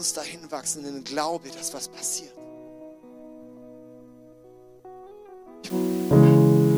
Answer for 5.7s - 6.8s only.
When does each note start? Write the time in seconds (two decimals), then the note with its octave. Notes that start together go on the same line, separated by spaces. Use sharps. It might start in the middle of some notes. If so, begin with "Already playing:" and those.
Already playing: F#3 B3 E4
6.11 C#3 E3 G#3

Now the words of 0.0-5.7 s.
uns dahin wachsen in den Glaube, dass was passiert. Ich